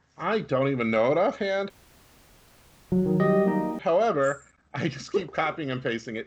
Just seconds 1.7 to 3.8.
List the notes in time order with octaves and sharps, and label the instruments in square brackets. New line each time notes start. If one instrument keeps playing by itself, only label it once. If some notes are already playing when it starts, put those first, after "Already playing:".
[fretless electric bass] F#3
[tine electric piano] D#3
G3 G4 D#5
A#3 D#4